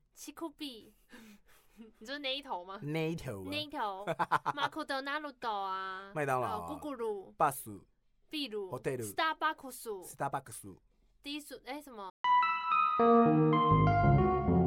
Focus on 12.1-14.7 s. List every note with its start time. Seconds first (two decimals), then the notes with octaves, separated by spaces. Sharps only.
12.24 B5
12.43 E6
12.72 D#6
12.99 A#3
13.26 D#3
13.53 C6
13.71 G#1
13.87 F5
14.03 C#2
14.18 F#4
14.48 F2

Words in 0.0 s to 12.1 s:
奇酷比，你说那一头吗？那一头，那一头。马库德纳鲁多啊，麦当劳、咕咕噜、巴斯、秘鲁、斯迪斯哎什么？